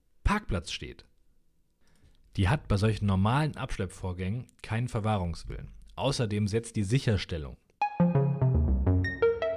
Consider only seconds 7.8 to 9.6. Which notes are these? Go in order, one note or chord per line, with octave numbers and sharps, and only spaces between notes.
G#5
F3
C#3
C3
D#2
C2
F#2
A#6
A#4
E5